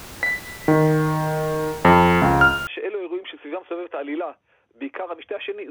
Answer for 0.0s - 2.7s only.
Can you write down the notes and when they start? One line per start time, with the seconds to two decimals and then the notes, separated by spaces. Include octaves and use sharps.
0.23 B6
0.68 D#3
1.85 F2
2.22 C#2
2.41 F6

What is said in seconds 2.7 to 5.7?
שאלו אירועים שסביבם סובבת העלילה, בעיקר המשתה השני,